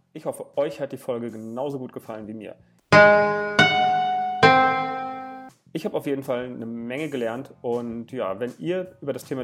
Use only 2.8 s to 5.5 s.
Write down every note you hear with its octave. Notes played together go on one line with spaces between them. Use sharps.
G#3
F#5
C4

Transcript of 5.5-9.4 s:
Ich habe auf jeden Fall eine Menge gelernt und ja, wenn ihr über das Thema